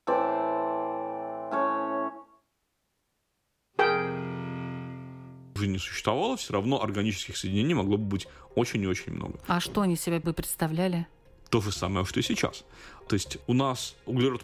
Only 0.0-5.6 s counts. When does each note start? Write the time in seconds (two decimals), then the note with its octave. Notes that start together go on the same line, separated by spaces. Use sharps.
0.07 A2 E3 C4 D5
1.51 A2 C#4 C#5
3.79 F2 C3 G#4 A#4 G5